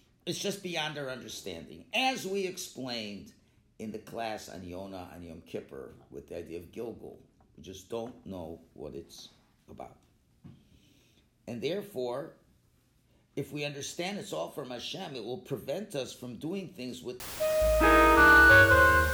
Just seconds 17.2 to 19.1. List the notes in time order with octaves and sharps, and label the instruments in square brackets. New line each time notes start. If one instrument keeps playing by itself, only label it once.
[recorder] D#5
[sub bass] A1
[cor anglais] D#4 [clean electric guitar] E4 G#4 A#4
[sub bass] C2 [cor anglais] D4 [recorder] F#6
[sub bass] G2 [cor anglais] C#5
[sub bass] D#2 [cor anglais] C5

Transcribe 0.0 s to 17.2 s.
It's just beyond our understanding, as we explained in the class on Yonah and Yom Kippur with the idea of Gilgul. We just don't know what it's about. And therefore, if we understand it's all from Hashem, it will prevent us from doing things with